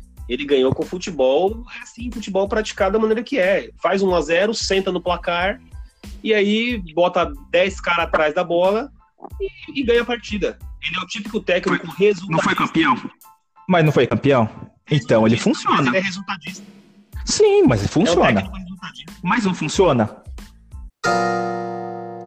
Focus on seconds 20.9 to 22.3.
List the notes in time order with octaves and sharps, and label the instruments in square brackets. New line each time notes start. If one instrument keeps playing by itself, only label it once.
[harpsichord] A#2 F#3 B3 A#4 A#5 D#6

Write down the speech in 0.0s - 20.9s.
ele ganhou com futebol, é assim, futebol praticado da maneira que é. Faz 1 a 0 senta no placar, e aí bota 10 caras atrás da bola e, e, ganha a partida. Ele é o típico técnico resultado. Não foi campeão? Mas não foi campeão? Então ele funciona. ele é resultadista. Sim, mas funciona. É mas não funciona?